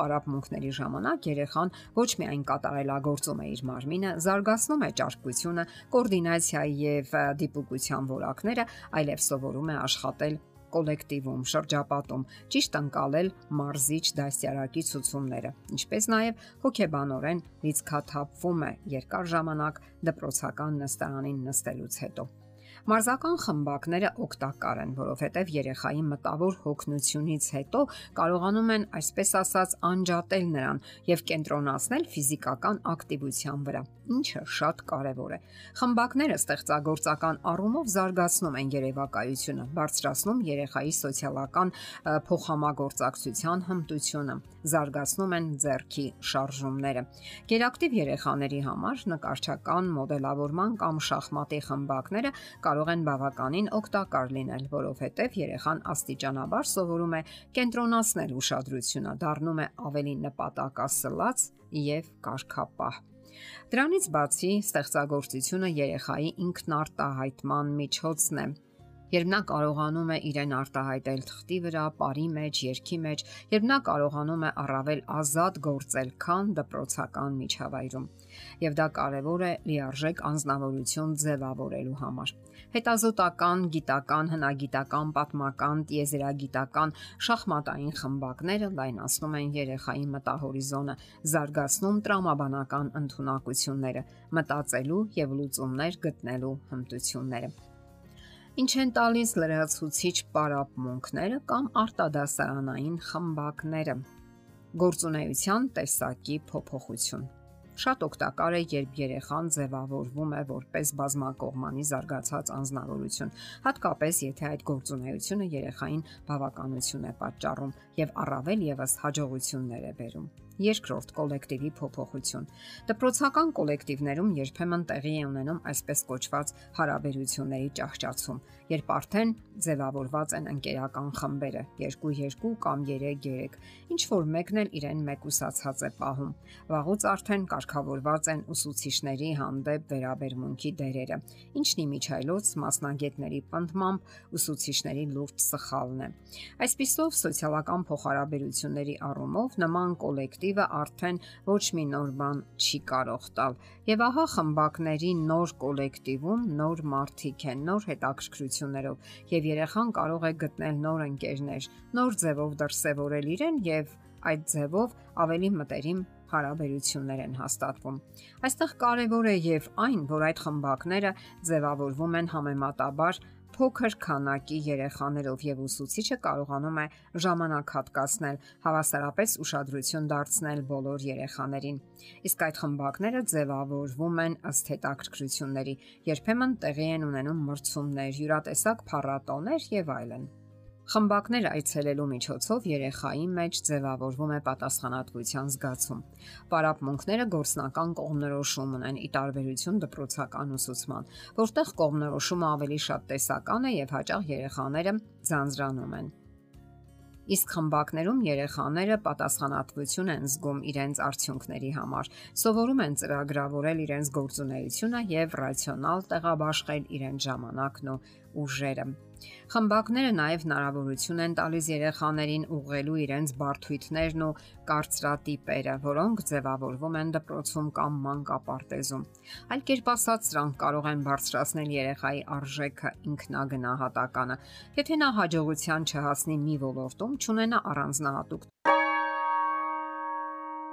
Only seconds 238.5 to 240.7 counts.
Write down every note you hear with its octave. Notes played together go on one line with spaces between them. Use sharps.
D#4 C#5 G#5